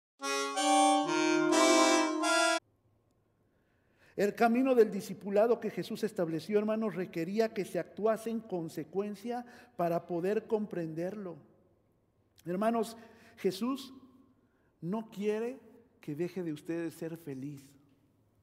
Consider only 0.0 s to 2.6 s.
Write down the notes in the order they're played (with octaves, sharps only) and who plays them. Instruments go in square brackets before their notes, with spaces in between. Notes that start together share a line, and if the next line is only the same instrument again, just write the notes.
[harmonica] C#4 G#4
[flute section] D4 [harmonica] C#5 D5 G5
[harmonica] D#3 [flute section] D#4 F4 C6
[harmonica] C4 E4 G4
E4 F5 G#5